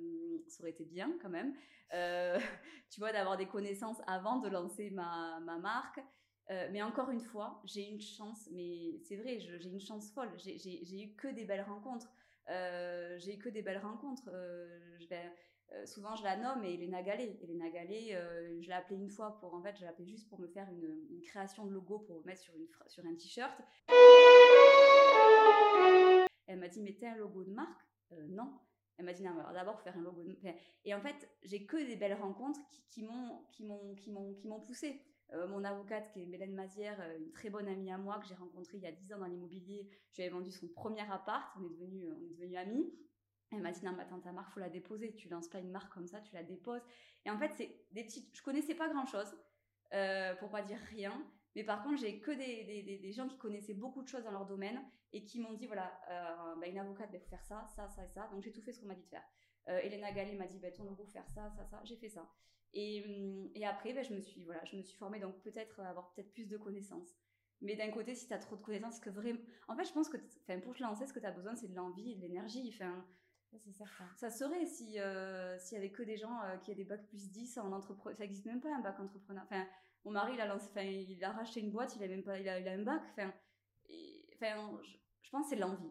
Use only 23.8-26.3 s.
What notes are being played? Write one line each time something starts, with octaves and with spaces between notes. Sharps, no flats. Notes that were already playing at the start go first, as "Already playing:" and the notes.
B4
C#5
A4
G#4
F#4